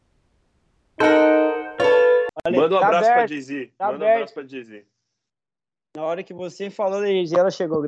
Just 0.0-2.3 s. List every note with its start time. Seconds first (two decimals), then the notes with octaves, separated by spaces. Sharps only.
1.00 D#4 A4 A#4 C5 F#5
1.80 F4 A4 B4 C#5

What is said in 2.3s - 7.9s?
Olha, Manda um tá abraço pra aberto. Jay-Z. tá Manda um aberto. abraço pra Jay-Z. Na hora que você falou da energia, ela chegou.